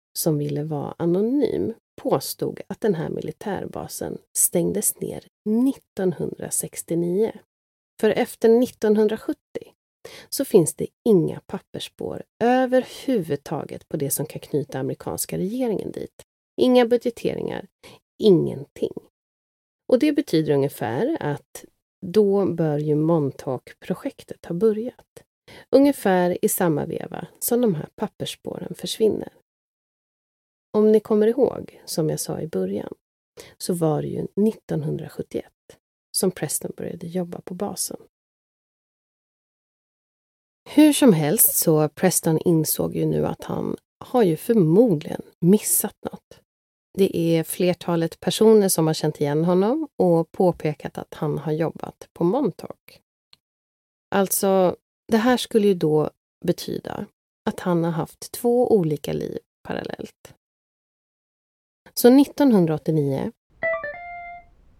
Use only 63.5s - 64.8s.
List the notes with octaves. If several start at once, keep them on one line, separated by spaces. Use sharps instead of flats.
E5
D6
D5
F5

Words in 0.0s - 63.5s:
som ville vara anonym påstod att den här militärbasen stängdes ner 1969. För efter 1970 så finns det inga pappersspår överhuvudtaget på det som kan knyta amerikanska regeringen dit. Inga budgeteringar, ingenting. Och det betyder ungefär att då bör ju Montauk-projektet ha börjat. Ungefär i samma veva som de här pappersspåren försvinner. Om ni kommer ihåg, som jag sa i början, så var det ju 1971 som Preston började jobba på basen. Hur som helst så Preston insåg ju nu att han har ju förmodligen missat något. Det är flertalet personer som har känt igen honom och påpekat att han har jobbat på Montauk. Alltså, det här skulle ju då betyda att han har haft två olika liv parallellt. Så 1989